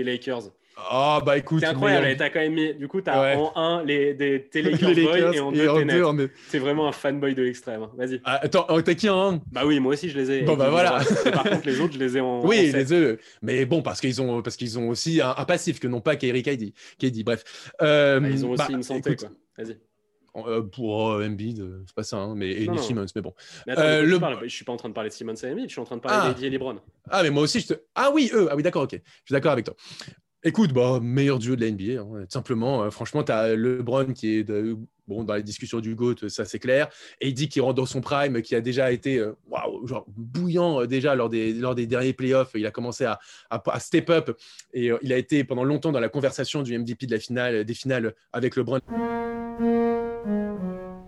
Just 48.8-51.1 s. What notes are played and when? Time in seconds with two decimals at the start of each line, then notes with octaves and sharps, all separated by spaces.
48.91 A#3
49.58 A#3
50.25 G#3
50.58 F#3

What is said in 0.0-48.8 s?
Lakers. Ah, bah écoute. C'est incroyable, mais- et t'as quand même mis. Du coup, t'as Ouais. en un les, des, tes Lakers, les boys et en et deux en tes Nets. deux, on est- C'est vraiment un fanboy de l'extrême. hein. Vas-y. Ah, attends, oh, t'as qui en un? Bah oui, moi aussi, je les ai. Bon, bah, voilà. Par contre, les autres, je les ai en. en Oui, sept. les œufs. Mais bon, parce qu'ils ont, parce qu'ils ont aussi un, un passif que n'ont pas KD. KD, bref. Euh, Bah, ils ont aussi bah, une santé, écoute, quoi. Vas-y. euh, pour euh, Embiid, euh, c'est pas ça, hein, mais et Non, ni non. Simmons, mais bon. Mais attends, Euh, le- Je suis pas en train de parler de Simon et Embiid, je suis en train de parler Ah. d'Eddie et LeBron. Ah, mais moi aussi, je te. Ah oui, eux. Ah oui, d'accord, ok. Je suis d'accord avec toi. Écoute, bah, meilleur duo de la NBA, hein, simplement. Franchement, tu as LeBron qui est de- bon, dans les discussions du GOAT, ça c'est clair. Dit qu'il rentre dans son prime, qui a déjà été euh, genre bouillant euh, déjà lors des, lors des derniers playoffs. Il a commencé à, à, à step up et euh, il a été pendant longtemps dans la conversation du MVP de la finale, des finales avec LeBron.